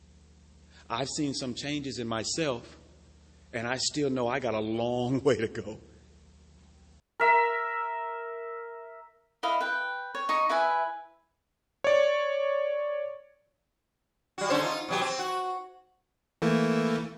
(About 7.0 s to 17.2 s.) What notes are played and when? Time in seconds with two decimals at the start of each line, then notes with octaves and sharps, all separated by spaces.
7.20 A#4 E5
9.43 E4 D#5 F5 B5
9.60 B4 G5
10.15 C#5
10.29 D#4 C#6
10.49 E4 B4 E5 G#5
11.84 C#5 D5
14.38 G3 F#4
14.50 D3 C#4 C5
14.61 D#4 F4
14.89 B2 F#3 G4
15.01 C4
15.19 F#4
16.42 E3 A3 A#3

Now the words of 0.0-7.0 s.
I've seen some changes in myself, and I still know I got a long way to go.